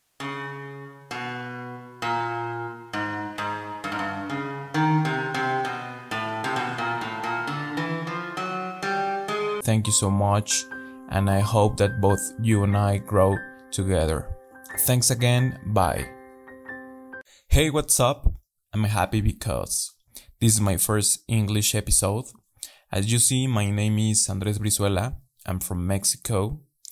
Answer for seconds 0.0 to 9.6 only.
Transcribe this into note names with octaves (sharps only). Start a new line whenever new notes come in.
C#3
B2
A#2
G#2
G#2
G2
G#2
G2
C#3
D#3
C3
C3
B2
A2
C3
B2
A#2
A2
A#2
D3
E3
F3
F#3
G3
G#3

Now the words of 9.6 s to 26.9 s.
thank you so much. And I hope that both you and I grow together. Thanks again. Bye. Hey, what's up? I'm happy because this is my first English episode as you see, my name is Andres Brizuela. I'm from Mexico